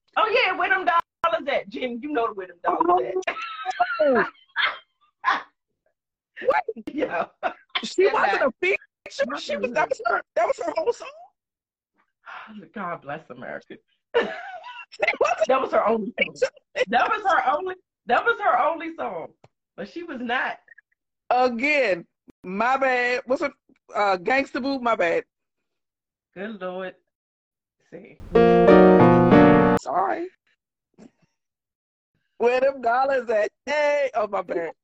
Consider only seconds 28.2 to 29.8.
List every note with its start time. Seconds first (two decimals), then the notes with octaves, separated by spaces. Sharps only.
28.34 F3 A#3
28.67 F#3 D#4 A#4 D5
28.99 B2 F3
29.31 D3 F#3 A#3 D4